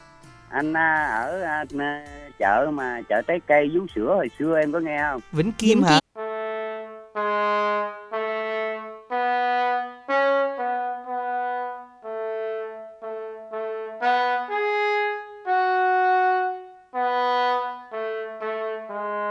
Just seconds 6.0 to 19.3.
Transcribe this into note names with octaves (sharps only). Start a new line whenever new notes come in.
A3
G#3
A3
B3
C#4
B3
B3
A3
A3
A3
B3
G#4
F#4
B3
A3
A3
G#3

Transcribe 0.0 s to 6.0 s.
Anh à, ở à, chợ mà chợ trái cây vú sữa hồi xưa em có nghe không? Vĩnh kim vĩnh hả?